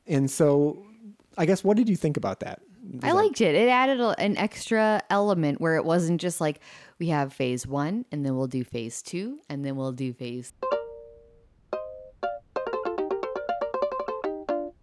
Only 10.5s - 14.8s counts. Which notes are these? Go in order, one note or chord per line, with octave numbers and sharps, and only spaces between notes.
C5
A#4 D5
C5 D#5
D5 F5
C5 D#5
A#4
A4 C5
F4 A4
D#4 G4
G4 A#4
A4 C5
A#4 D5
D5 F5
A#4 D5
C5
D5
C5
D5
A4 C5
D#4 G4
D4 F4